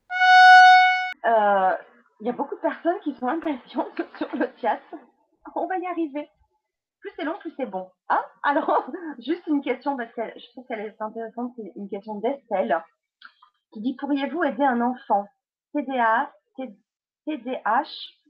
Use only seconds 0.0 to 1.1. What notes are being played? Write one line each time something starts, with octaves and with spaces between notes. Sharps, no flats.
F#5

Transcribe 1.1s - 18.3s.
Euh, il y a beaucoup de personnes qui sont impatientes sur le chat. On va y arriver plus c'est long, plus c'est bon. Ah, alors, juste une question, parce que je trouve qu'elle est intéressante, c'est une question d'Estelle, qui dit, pourriez-vous aider un enfant? TDA, TDH